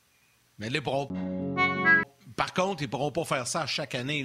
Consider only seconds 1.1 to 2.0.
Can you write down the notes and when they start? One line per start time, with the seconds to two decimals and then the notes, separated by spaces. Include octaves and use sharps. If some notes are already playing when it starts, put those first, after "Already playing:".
Already playing: F#2
1.21 C#4
1.39 C#3
1.57 F#2 F#4
1.75 G#3
1.85 E4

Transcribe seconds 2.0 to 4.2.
par contre, ils ne pourront pas faire ça chaque année.